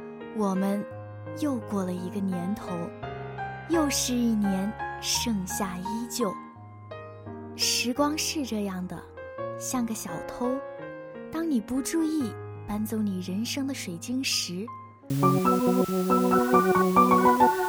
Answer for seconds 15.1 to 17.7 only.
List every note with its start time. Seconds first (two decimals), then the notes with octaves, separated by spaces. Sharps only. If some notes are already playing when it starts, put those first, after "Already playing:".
Already playing: C#3
15.23 F#3 D6
15.45 B3 E6
15.67 F#3
15.88 F#3
16.10 B3 E6
16.31 F#4 E6
16.53 F#3 D6
16.75 F#3 C#6
16.96 B3 D6
17.11 C#6
17.18 F#4
17.25 B5
17.40 F#4 A5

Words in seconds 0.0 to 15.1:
我们。又过了一个年头，又是一年盛夏依旧。时光是这样的，像个小偷，当你不注意搬走你人生的水晶石，